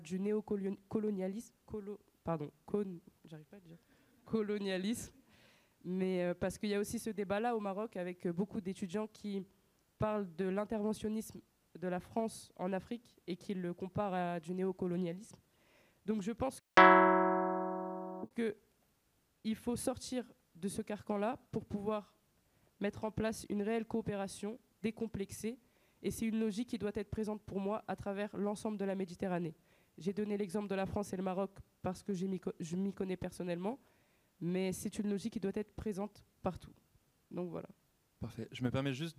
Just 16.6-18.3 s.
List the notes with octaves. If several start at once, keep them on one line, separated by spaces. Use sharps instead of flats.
F#3 E4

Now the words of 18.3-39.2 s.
qu'il faut sortir de ce carcan-là pour pouvoir mettre en place une réelle coopération décomplexée. Et c'est une logique qui doit être présente pour moi à travers l'ensemble de la Méditerranée. J'ai donné l'exemple de la France et le Maroc parce que je m'y connais personnellement, mais c'est une logique qui doit être présente partout. Donc voilà. Parfait. Je me permets juste